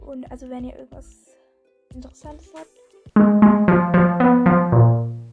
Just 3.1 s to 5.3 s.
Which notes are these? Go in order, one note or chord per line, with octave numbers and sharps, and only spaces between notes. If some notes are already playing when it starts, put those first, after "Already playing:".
G#3
G#3
F3
F3
B3
F3
A#2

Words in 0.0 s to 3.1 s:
Und also wenn ihr irgendwas Interessantes habt.